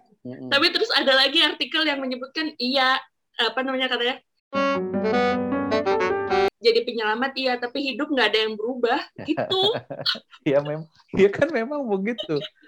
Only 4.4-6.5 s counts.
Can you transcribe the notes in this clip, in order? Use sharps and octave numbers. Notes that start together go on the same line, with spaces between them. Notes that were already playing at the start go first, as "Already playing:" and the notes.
G3 C#4
F#3
G3
A3
G3 B3
B3
C#4
A3 D4
G3
A4
F#3
G4
G3 F#4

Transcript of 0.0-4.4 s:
Mm-mm. Tapi terus ada lagi artikel yang menyebutkan iya apa namanya katanya